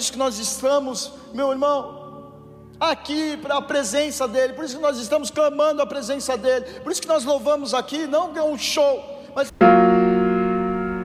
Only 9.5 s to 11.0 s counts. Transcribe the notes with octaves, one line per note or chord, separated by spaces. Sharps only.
F#3 A#3 F4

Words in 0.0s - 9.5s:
isso que nós estamos, meu irmão, aqui para a presença dEle, por isso que nós estamos clamando a presença dEle, por isso que nós louvamos aqui, não é um show, mas